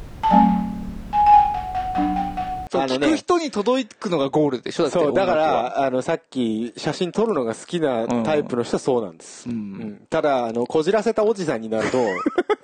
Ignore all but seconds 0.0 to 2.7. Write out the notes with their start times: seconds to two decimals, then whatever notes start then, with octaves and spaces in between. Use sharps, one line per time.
0.23 A5
0.30 F#3 A3 C4 G#5
1.13 G#5
1.26 G#5
1.33 G5
1.54 F#5
1.75 F#5
1.95 F#3 B3 D4 F#5
2.16 G5
2.37 F#5